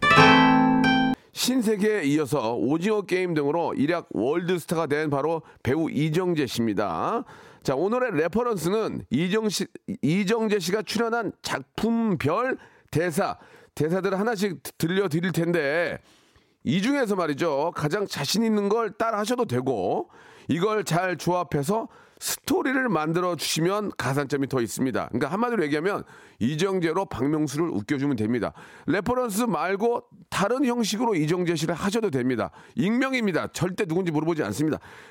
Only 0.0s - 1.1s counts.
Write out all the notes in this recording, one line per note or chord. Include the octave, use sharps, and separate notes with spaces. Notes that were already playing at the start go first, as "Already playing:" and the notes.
D5
E5
E3 A3 C4 E4 G5
G5